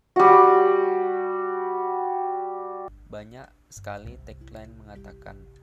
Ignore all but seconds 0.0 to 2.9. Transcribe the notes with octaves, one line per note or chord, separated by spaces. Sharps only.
G3 F#4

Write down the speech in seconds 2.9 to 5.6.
banyak sekali tagline mengatakan